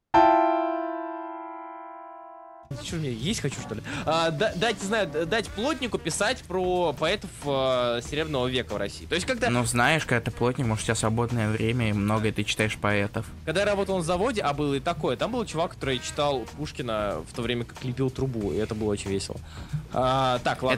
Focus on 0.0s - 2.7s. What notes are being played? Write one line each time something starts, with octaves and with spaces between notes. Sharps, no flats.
E4 F4 G5 A5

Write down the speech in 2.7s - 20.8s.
Что у меня есть хочу, что ли? А, да- дать, не знаю, дать плотнику писать про поэтов э, Серебряного века в России. То есть, когда, Ну, знаешь, когда ты плотник, может, у тебя свободное время, и много ты читаешь поэтов. когда я работал на заводе, а было и такое, там был чувак, который читал Пушкина в то время, как лепил трубу, и это было очень весело. А, так, ладно.